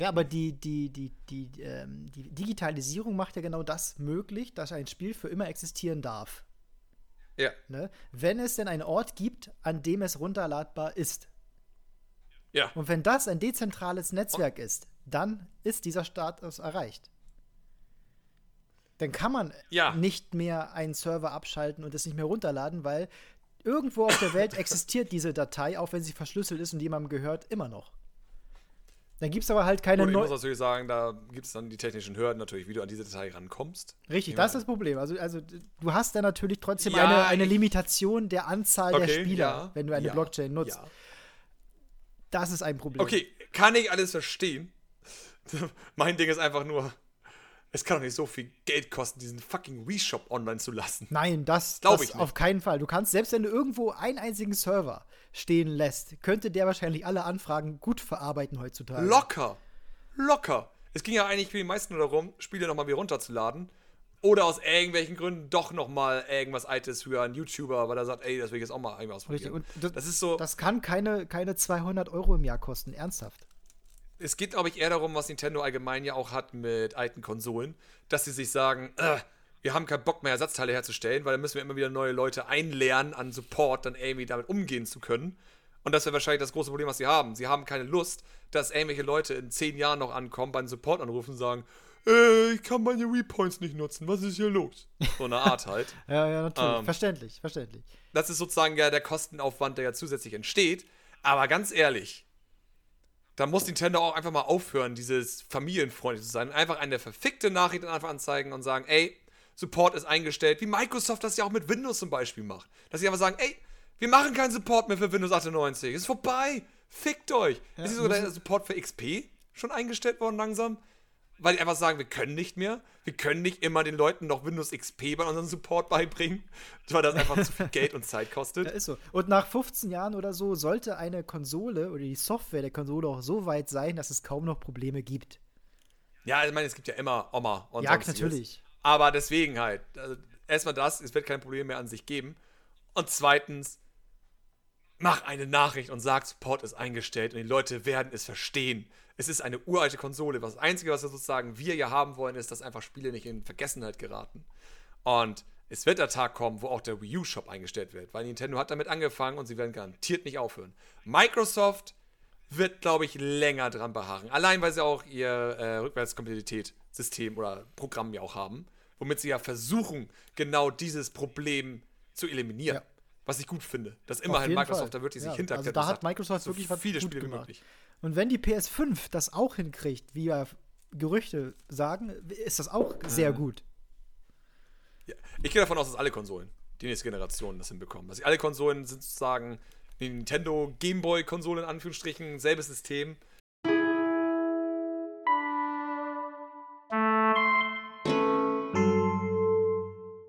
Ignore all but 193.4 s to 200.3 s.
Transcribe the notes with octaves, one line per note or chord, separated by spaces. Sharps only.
E4 G#4
D4 B5
A3
C6
A3 C#4 B4
G2 F#3 A4 C6